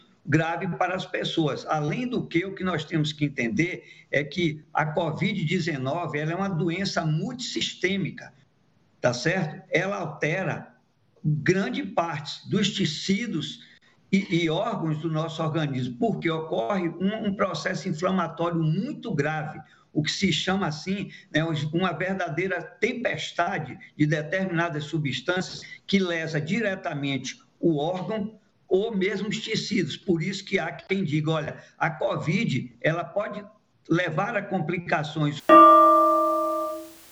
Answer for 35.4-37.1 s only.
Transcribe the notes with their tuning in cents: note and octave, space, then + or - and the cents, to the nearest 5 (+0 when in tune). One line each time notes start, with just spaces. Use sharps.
E4 -5 D#5 +0 D6 +15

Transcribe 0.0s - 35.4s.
grave para as pessoas. Além do que, o que nós temos que entender é que a Covid-19 é uma doença multissistêmica, tá certo? Ela altera grande parte dos tecidos e, e, órgãos do nosso organismo, porque ocorre um, um processo inflamatório muito grave, o que se chama assim, né, uma verdadeira tempestade de determinadas substâncias que lesa diretamente o órgão ou mesmo os tecidos. Por isso que há quem diga, olha, a COVID, ela pode levar a complicações